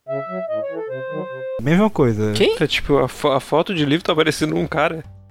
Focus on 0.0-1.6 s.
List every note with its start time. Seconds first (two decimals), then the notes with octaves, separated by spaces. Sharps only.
0.09 C#3 E5
0.29 F#3
0.49 A2 D#5
0.62 C#5
0.69 E3
0.76 A4
0.89 C3 C5
1.10 D#3 F#3
1.30 C3